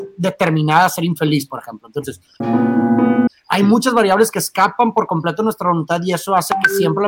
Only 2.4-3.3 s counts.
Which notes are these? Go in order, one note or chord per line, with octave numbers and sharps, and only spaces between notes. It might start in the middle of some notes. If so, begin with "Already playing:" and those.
Already playing: A#2 C#3
B3
A#2
B3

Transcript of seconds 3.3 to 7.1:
hay muchas variables que escapan por completo nuestra voluntad y eso hace que siempre la